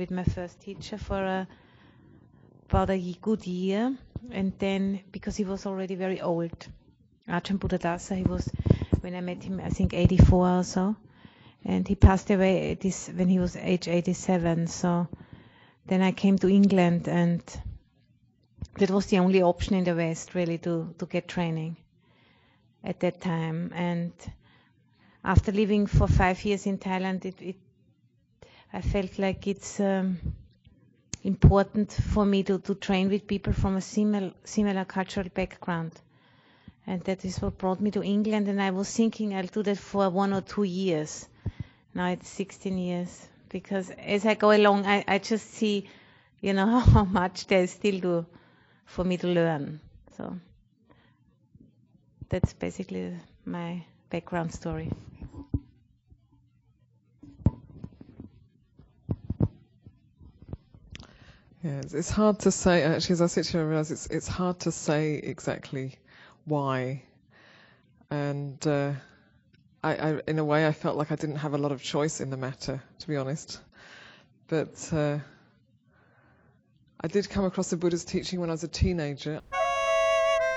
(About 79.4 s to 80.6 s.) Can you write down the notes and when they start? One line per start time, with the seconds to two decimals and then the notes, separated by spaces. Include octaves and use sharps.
79.53 C#5 F#5
79.59 E5
79.64 F5
79.75 E5
79.86 E5
80.40 C5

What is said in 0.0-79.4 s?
with my first teacher for a, about a good year. And then, because he was already very old, Ajahn Buddhadasa, he was, when I met him, I think 84 or so. And he passed away this, when he was age 87. So then I came to England and that was the only option in the West really to, to get training at that time. And after living for five years in Thailand, it, it I felt like it's um, important for me to, to train with people from a similar, similar cultural background. And that is what brought me to England. And I was thinking I'll do that for one or two years. Now it's 16 years. Because as I go along, I, I just see, you know, how much there's still to, for me to learn. So that's basically my background story. Yeah, it's, it's hard to say. Actually, as I sit here, I realise it's it's hard to say exactly why. And uh, I, I, in a way, I felt like I didn't have a lot of choice in the matter, to be honest. But uh, I did come across the Buddha's teaching when I was a teenager,